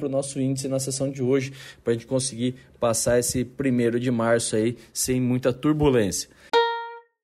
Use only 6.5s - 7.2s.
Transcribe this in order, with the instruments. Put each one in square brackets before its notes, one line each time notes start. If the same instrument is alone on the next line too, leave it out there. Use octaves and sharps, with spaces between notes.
[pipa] A#4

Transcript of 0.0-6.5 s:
para o nosso índice na sessão de hoje, para a gente conseguir passar esse primeiro de março aí sem muita turbulência.